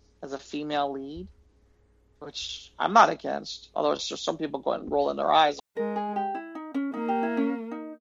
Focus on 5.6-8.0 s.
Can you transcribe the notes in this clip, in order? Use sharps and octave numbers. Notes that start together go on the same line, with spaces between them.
G#3 A#4
G#4
G4
E4
D#4
C#4
A#3 D#4
G4
E4
C#4
D#4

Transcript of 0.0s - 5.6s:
as a female lead, which I'm not against. Although it's just some people going rolling their eyes.